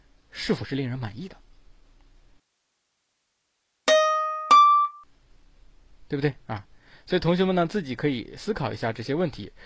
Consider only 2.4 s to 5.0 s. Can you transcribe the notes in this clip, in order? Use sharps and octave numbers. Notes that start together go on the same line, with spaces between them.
D#5
D6